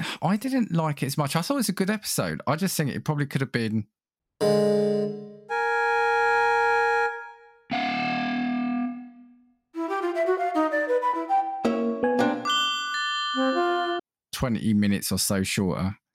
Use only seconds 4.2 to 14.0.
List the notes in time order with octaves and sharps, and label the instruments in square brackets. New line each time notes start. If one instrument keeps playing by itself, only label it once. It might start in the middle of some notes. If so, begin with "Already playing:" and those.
[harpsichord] D3 G#3
[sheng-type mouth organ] A#4 G#5
[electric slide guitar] B3 F5 F#5
[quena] E4
G4
F4
E5
F#4
F5
D#4
D5
B4
B5
E4
G5
[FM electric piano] A#3 [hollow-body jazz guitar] C#4 E4 E5
[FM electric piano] B3 G#5
[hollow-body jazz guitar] A#3 C4 D4
[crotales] D6 F#6 G7
A6
[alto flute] C4
F4